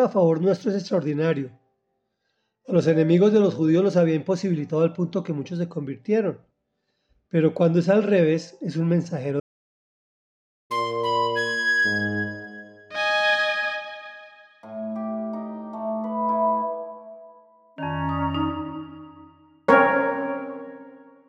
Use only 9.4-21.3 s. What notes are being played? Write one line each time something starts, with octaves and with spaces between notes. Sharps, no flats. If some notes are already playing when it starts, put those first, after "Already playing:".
A#2 C6
B5
G#6
G#2
D#5 G#5
A2
G4
D#4
A3
B4
E4
F2 D#3 C#4 D5 A#5
D#6
D#4
C4 C#4 A#4 C#5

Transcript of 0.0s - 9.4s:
a favor nuestro es extraordinario. A los enemigos de los judíos los había imposibilitado al punto que muchos se convirtieron. Pero cuando es al revés, es un mensajero